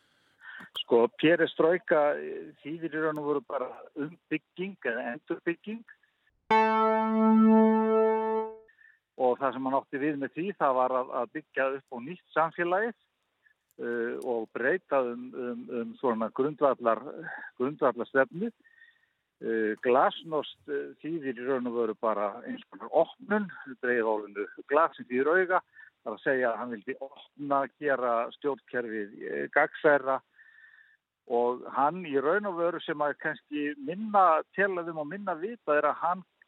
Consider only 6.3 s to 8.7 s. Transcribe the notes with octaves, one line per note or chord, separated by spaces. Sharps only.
A3 A4